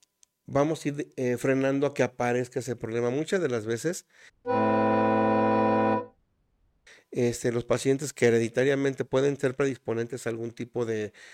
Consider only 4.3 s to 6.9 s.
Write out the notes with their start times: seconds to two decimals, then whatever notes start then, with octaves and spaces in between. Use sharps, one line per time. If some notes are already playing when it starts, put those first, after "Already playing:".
4.47 A2 C4 B4